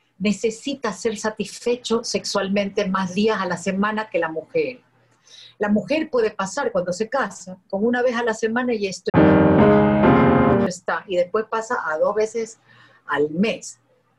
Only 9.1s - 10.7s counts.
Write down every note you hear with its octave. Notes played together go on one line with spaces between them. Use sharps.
G1 F2 D#3 G3
C#2 C#3 G#3 D#4
F1 D#2 C#3 F3 C4
A#2 G3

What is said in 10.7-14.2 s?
está, y después pasa a dos veces al mes,